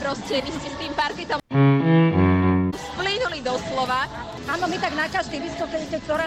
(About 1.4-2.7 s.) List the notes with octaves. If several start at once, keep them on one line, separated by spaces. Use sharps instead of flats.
C#3
E3
F#2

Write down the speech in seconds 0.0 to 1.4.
proste, vy ste s tým parketom